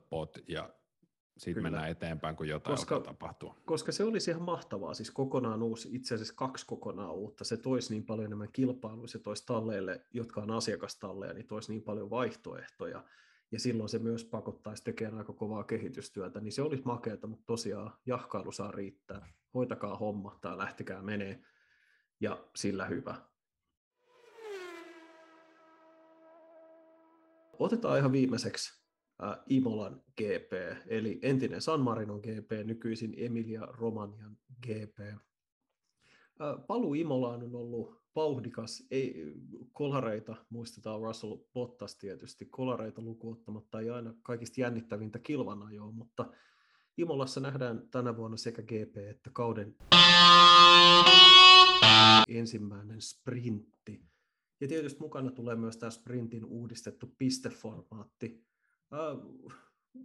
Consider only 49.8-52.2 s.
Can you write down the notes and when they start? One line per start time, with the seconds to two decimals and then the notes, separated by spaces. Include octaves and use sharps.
49.93 F3
51.07 F#4
51.83 A2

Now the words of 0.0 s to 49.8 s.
pot, ja sitten mennään eteenpäin, kun jotain koska, alkaa tapahtua. Koska se olisi ihan mahtavaa, siis kokonaan uusi, itse asiassa kaksi kokonaan uutta, se toisi niin paljon enemmän kilpailua, se toisi talleille, jotka on asiakastalleja, niin toisi niin paljon vaihtoehtoja, ja silloin se myös pakottaisi tekemään aika kovaa kehitystyötä, niin se olisi makeata, mutta tosiaan jahkailu saa riittää, hoitakaa homma tai lähtekää menee, ja sillä hyvä. Otetaan ihan viimeiseksi äh, Imolan GP, eli entinen San Marinon GP, nykyisin Emilia Romanian GP. Äh, paluu Imolaan on ollut vauhdikas, ei kolareita, muistetaan Russell Bottas tietysti, kolareita lukuottamatta ei aina kaikista jännittävintä kilvanajoa, mutta Imolassa nähdään tänä vuonna sekä GP että kauden